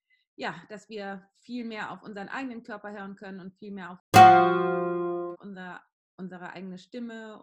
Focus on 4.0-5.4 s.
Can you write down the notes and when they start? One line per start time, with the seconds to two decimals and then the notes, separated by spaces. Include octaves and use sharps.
4.14 F3 F#4